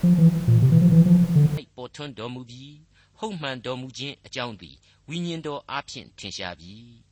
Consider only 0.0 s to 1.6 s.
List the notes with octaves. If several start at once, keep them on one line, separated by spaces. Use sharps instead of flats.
F3
E3
A#2
C3
E3
F3
E3
F3
D3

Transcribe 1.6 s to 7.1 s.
ပေါ်ထွန်းတော်မူပြီးဟုတ်မှန်တော်မူခြင်းအကြောင်းသည်ဝိညာဉ်တော်အားဖြင့်ထင်ရှားပြီ။